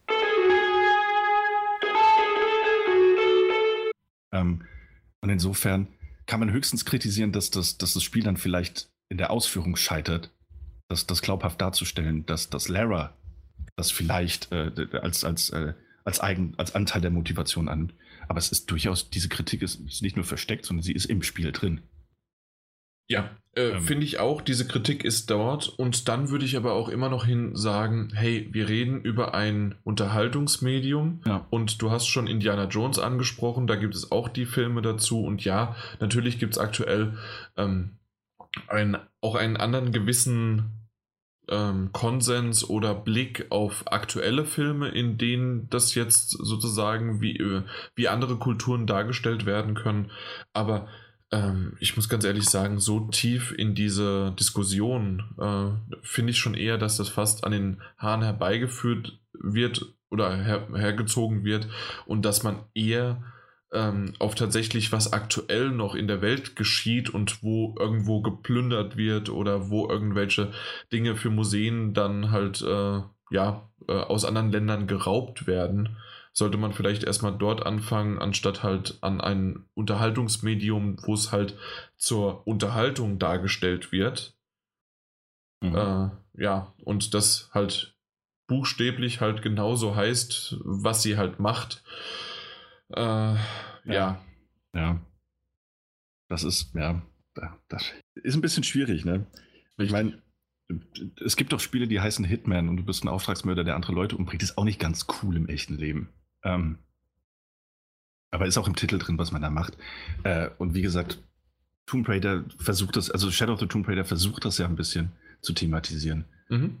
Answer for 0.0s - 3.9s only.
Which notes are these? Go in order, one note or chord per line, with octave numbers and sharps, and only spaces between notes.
A4
G#4
F#4
G#4
G#4
A4
G#4
G#4
A4
G#4
F#4
A4
A4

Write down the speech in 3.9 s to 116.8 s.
Ähm, und insofern kann man höchstens kritisieren, dass das, dass das Spiel dann vielleicht in der Ausführung scheitert, das, das glaubhaft darzustellen, dass, dass Lara das vielleicht äh, als, als, äh, als, eigen, als Anteil der Motivation an. Aber es ist durchaus, diese Kritik ist, ist nicht nur versteckt, sondern sie ist im Spiel drin. Ja, Äh, ähm. Finde ich auch, diese Kritik ist dort. Und dann würde ich aber auch immer noch hin sagen, hey, wir reden über ein Unterhaltungsmedium. Ja. Und du hast schon Indiana Jones angesprochen, da gibt es auch die Filme dazu. Und ja, natürlich gibt es aktuell ähm, ein, auch einen anderen gewissen ähm, Konsens oder Blick auf aktuelle Filme, in denen das jetzt sozusagen wie, äh, wie andere Kulturen dargestellt werden können. Aber ähm, ich muss ganz ehrlich sagen, so tief in diese Diskussion äh, finde ich schon eher, dass das fast an den Haaren herbeigeführt wird oder her hergezogen wird und dass man eher ähm, auf tatsächlich, was aktuell noch in der Welt geschieht und wo irgendwo geplündert wird oder wo irgendwelche Dinge für Museen dann halt äh, ja äh, aus anderen Ländern geraubt werden, sollte man vielleicht erstmal dort anfangen, anstatt halt an ein Unterhaltungsmedium, wo es halt zur Unterhaltung dargestellt wird. Mhm. Äh, ja, und das halt buchstäblich halt genauso heißt, was sie halt macht. Äh, ja. ja. Ja. Das ist, ja, das ist ein bisschen schwierig, ne? Ich meine, es gibt doch Spiele, die heißen Hitman und du bist ein Auftragsmörder, der andere Leute umbringt. Das ist auch nicht ganz cool im echten Leben. Ähm, aber ist auch im Titel drin, was man da macht. Äh, und wie gesagt, Tomb Raider versucht das, also Shadow of the Tomb Raider versucht das ja ein bisschen zu thematisieren, mhm.